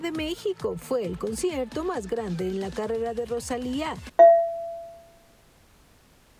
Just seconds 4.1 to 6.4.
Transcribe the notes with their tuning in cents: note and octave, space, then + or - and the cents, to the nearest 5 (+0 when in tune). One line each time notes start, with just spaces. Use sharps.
E5 +35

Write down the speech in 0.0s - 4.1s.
de México fue el concierto más grande en la carrera de Rosalía.